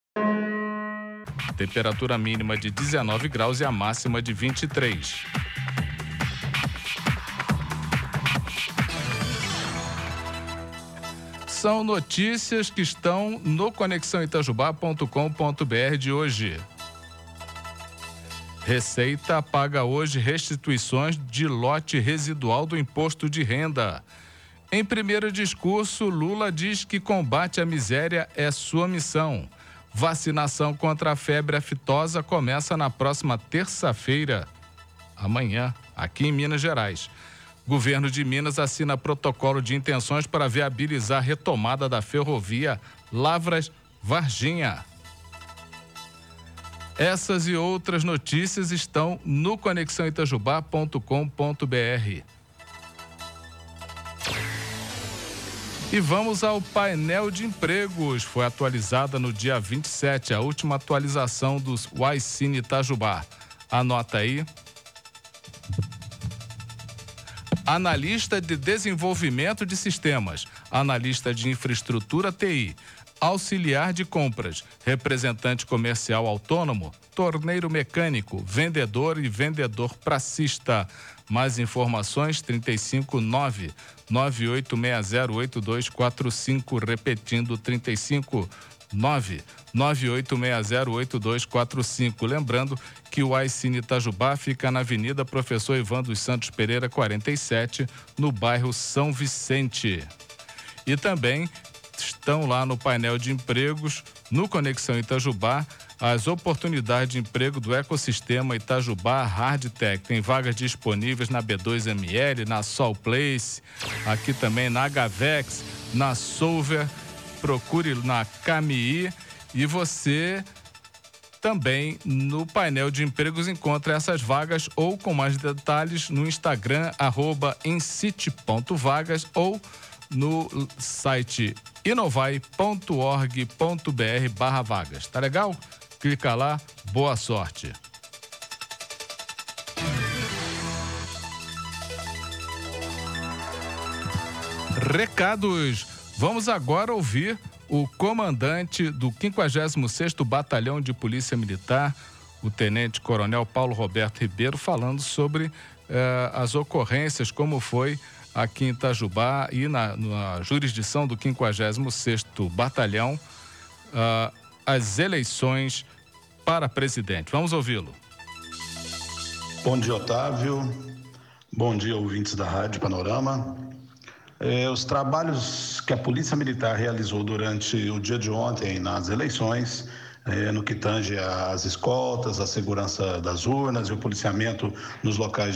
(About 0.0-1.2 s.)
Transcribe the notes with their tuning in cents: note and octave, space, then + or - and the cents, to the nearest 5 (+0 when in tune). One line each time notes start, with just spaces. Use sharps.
G#3 +30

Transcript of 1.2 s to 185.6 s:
Temperatura mínima de 19 graus e a máxima de 23. São notícias que estão no conexãoitajubá.com.br de hoje. Receita paga hoje restituições de lote residual do imposto de renda. Em primeiro discurso, Lula diz que combate à miséria é sua missão. Vacinação contra a febre aftosa começa na próxima terça-feira, amanhã, aqui em Minas Gerais. Governo de Minas assina protocolo de intenções para viabilizar a retomada da ferrovia Lavras Varginha. Essas e outras notícias estão no conexãoitajubá.com.br. E vamos ao painel de empregos. Foi atualizada no dia 27, a última atualização dos Cine Itajubá. Anota aí, analista de desenvolvimento de sistemas, analista de infraestrutura TI, auxiliar de compras, representante comercial autônomo, torneiro mecânico, vendedor e vendedor pracista. Mais informações 359 98608245 repetindo 35 998608245. Lembrando que o Aicine Itajubá fica na Avenida Professor Ivan dos Santos Pereira, 47, no bairro São Vicente. E também estão lá no painel de empregos, no Conexão Itajubá, as oportunidades de emprego do ecossistema Itajubá Hardtech. Tem vagas disponíveis na B2ML, na Sol Place, aqui também na HVEX, na Solver procure na CAMI e você também no painel de empregos encontra essas vagas ou com mais detalhes no Instagram incite.vagas ou no site inovai.org.br barra vagas. Tá legal? Clica lá, boa sorte. Recados Vamos agora ouvir o comandante do 56º Batalhão de Polícia Militar, o Tenente Coronel Paulo Roberto Ribeiro, falando sobre eh, as ocorrências, como foi aqui em Itajubá e na, na jurisdição do 56º Batalhão, uh, as eleições para presidente. Vamos ouvi-lo. Bom dia, Otávio. Bom dia, ouvintes da Rádio Panorama. É, os trabalhos que a Polícia Militar realizou durante o dia de ontem nas eleições, é, no que tange às escoltas, a segurança das urnas e o policiamento nos locais